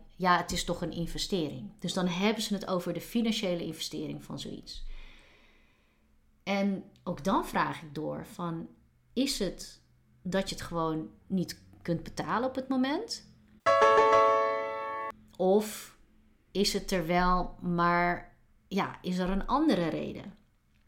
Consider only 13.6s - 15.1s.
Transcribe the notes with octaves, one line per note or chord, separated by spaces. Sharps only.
C#5 E5
A4 C#5
A4 C#5
C#5 E5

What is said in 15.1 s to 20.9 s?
Of is het er wel, maar ja, is er een andere reden?